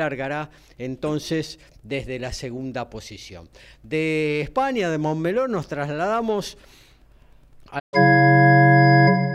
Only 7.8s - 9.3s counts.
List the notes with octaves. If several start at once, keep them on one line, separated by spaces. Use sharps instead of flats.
C#3 F#3 E4 F5 G#6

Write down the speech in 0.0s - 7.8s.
largará entonces desde la segunda posición. De España, de Montmeló, nos trasladamos a